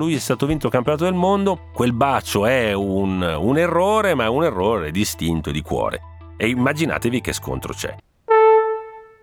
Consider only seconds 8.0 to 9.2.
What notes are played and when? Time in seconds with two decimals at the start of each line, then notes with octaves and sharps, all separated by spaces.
8.30 A4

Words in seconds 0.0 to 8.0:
lui è stato vinto il campionato del mondo, quel bacio è un, un errore, ma è un errore distinto di cuore. E immaginatevi che scontro c'è.